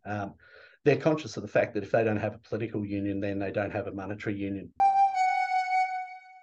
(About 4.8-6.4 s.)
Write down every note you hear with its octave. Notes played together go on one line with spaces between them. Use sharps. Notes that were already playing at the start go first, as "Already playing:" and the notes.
Already playing: G5
G5
F#5